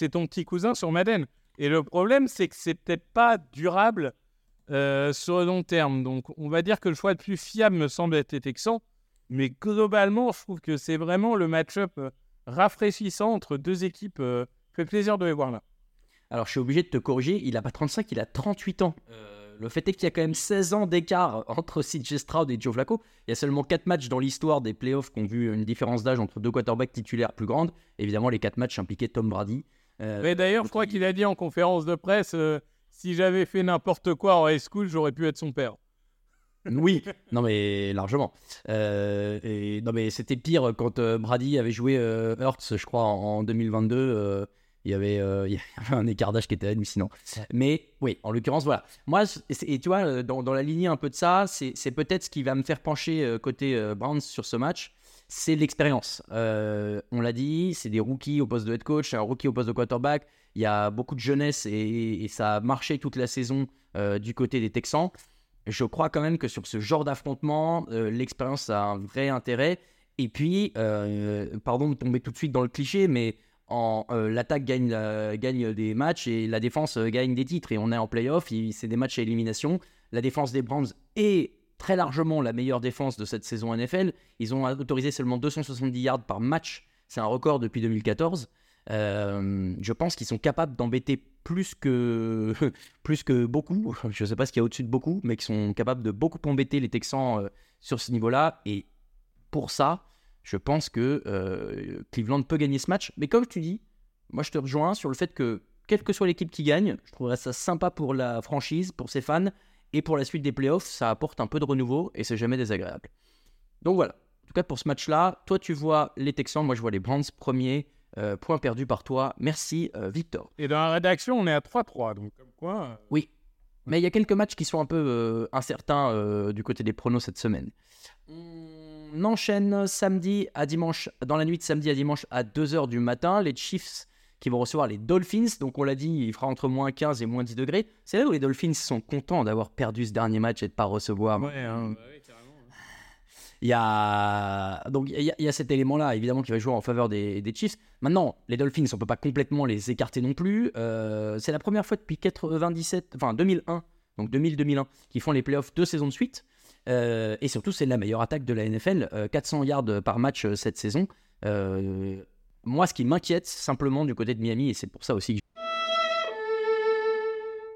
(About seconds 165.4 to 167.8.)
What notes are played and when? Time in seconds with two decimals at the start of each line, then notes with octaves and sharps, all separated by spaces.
165.59 E5
166.28 A4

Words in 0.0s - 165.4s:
ton petit cousin sur Madden. Et le problème, c'est que c'est peut-être pas durable euh, sur le long terme. Donc, on va dire que le choix le plus fiable me semble être les. Mais globalement, je trouve que c'est vraiment le match-up euh, rafraîchissant entre deux équipes. euh, fait plaisir de les voir là. Alors, je suis obligé de te corriger, il a pas 35, il a 38 ans. Euh, le fait est qu'il y a quand même 16 ans d'écart entre CJ Stroud et Joe Flacco. Il y a seulement 4 matchs dans l'histoire des playoffs qui ont vu une différence d'âge entre deux quarterbacks titulaires plus grande. Évidemment, les 4 matchs impliquaient Tom Brady. Euh, Mais d'ailleurs, je crois qu'il a dit en conférence de presse euh, si j'avais fait n'importe quoi en high school, j'aurais pu être son père. Oui, non mais largement. Euh, non mais c'était pire quand euh, Brady avait joué euh, Hurts, je crois, en, en 2022. euh, il y avait un écart qui était hallucinant. Mais oui, en l'occurrence, voilà. Moi, et tu vois, dans, la lignée un peu de ça, c'est peut-être ce qui va me faire pencher côté Browns sur ce match. C'est l'expérience. On l'a dit, c'est des rookies au poste de head coach, un rookie au poste de quarterback. Il y a beaucoup de jeunesse et, ça a marché toute la saison du côté des Texans je crois quand même que sur ce genre d'affrontement, euh, l'expérience a un vrai intérêt. Et puis, euh, pardon de tomber tout de suite dans le cliché, mais en, euh, l'attaque gagne, gagne des matchs et la défense gagne des titres. Et on est en playoff, c'est des matchs à élimination. La défense des Browns est très largement la meilleure défense de cette saison NFL. Ils ont autorisé seulement 270 yards par match. C'est un record depuis 2014. Euh, je pense qu'ils sont capables d'embêter plus que, beaucoup. Je ne sais pas ce qu'il y a au-dessus de beaucoup, mais qui sont capables de beaucoup embêter les Texans euh, sur ce niveau-là. Et pour ça, je pense que euh, Cleveland peut gagner ce match. Mais comme tu dis, moi je te rejoins sur le fait que, quelle que soit l'équipe qui gagne, je trouverais ça sympa pour la franchise, pour ses fans, et pour la suite des playoffs, ça apporte un peu de renouveau et c'est jamais désagréable. Donc voilà. En tout cas, pour ce match-là, toi tu vois les Texans, moi je vois les Browns premiers. Euh, point perdu par toi. Merci, euh, Victor. Et dans la rédaction, on est à 3-3. Donc, comme quoi. euh, Oui. Mais il y a quelques matchs qui sont un peu euh, incertains euh, du côté des pronos cette semaine. On enchaîne samedi à dimanche, dans la nuit de samedi à dimanche à 2h du matin. Les Chiefs qui vont recevoir les Dolphins. Donc on l'a dit, il fera entre moins 15 et moins 10 degrés. C'est là où les Dolphins sont contents d'avoir perdu ce dernier match et de ne pas recevoir. Ouais, hein. Il y a donc il y cet élément-là évidemment qui va jouer en faveur des, Chiefs. Maintenant, les Dolphins, on peut pas complètement les écarter non plus. Euh, c'est la première fois depuis 97, enfin 2001, donc 2000-2001, qu'ils font les playoffs deux saisons de suite. Euh, et surtout, c'est la meilleure attaque de la NFL, euh, 400 yards par match euh, cette saison. Euh, moi, ce qui m'inquiète simplement du côté de Miami, et c'est pour ça aussi que